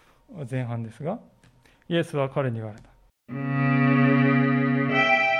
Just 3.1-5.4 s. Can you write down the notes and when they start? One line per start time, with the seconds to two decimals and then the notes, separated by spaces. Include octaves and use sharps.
3.33 C#3 B3
4.91 E5 G5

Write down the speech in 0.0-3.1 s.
前半ですが、イエスは彼に言われた。